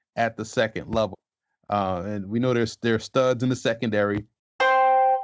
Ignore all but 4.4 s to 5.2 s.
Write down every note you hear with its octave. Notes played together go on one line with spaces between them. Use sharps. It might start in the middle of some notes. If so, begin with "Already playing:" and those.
C5 G5 C6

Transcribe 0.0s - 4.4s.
at the second level. Uh, and we know there's there's studs in the secondary.